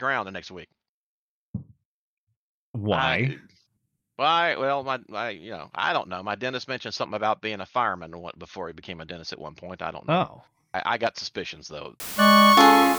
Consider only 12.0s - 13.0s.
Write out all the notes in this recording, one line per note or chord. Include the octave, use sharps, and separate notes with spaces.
G#3 D5 C#6 F#6
C#4 F4 G#4 A4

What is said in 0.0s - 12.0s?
ground the next week. Why? I, why? Well, my, my, you know, I don't know. My dentist mentioned something about being a fireman before he became a dentist at one point. I don't know. oh. I, I got suspicions though